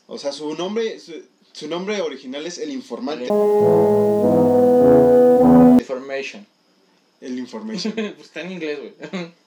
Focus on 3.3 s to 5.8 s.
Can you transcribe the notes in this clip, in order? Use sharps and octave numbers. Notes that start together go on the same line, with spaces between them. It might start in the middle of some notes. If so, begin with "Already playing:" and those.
Already playing: G#3
A2 E3
G#2 E3 B3
E2 C#3 E3
E2 C#3 E3 B3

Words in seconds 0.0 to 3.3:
O sea, su nombre, su, su nombre original es el informante.